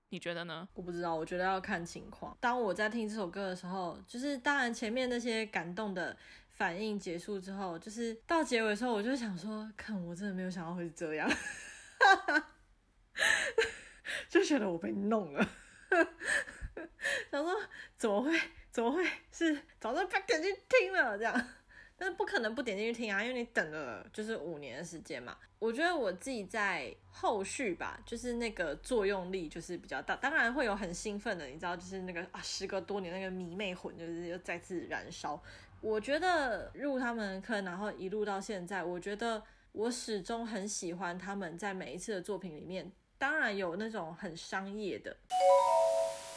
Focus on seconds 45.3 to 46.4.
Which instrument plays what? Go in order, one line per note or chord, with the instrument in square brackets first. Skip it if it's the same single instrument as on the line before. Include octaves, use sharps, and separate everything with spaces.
[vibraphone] F#5
C#5
B5
A#5
E5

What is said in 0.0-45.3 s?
你觉得呢？我不知道，我觉得要看情况。当我在听这首歌的时候，就是当然前面那些感动的反应结束之后，就是到结尾的时候，我就想说，看我真的没有想到会是这样，就觉得我被弄了，想说怎么会怎么会是早上不点进去听了这样。但是不可能不点进去听啊，因为你等了就是五年的时间嘛。我觉得我自己在后续吧，就是那个作用力就是比较大，当然会有很兴奋的，你知道，就是那个啊，时隔多年那个迷妹魂就是又再次燃烧。我觉得入他们坑，然后一路到现在，我觉得我始终很喜欢他们在每一次的作品里面，当然有那种很商业的。